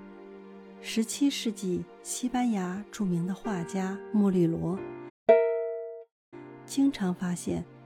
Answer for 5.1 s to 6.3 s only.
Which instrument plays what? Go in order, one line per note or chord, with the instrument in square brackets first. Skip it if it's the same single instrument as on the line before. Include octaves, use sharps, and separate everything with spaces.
[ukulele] A#4 E5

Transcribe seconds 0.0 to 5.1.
十七世纪，西班牙著名的画家莫里罗，